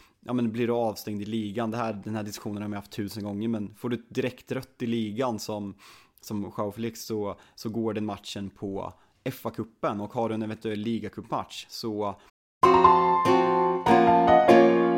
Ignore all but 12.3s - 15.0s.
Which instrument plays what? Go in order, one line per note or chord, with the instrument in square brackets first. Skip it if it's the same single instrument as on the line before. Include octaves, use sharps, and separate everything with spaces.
[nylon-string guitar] F3 C4 F#4 [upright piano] C6
[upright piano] A#5
A5 C6
[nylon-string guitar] F3 C4 F#4
[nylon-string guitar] F3 A#3 C#4 F4 [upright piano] F#5 A#5
[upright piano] F5 A5
D#5 F#5
[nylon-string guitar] F3 A#3 C#4 F4 [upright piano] C#5 F5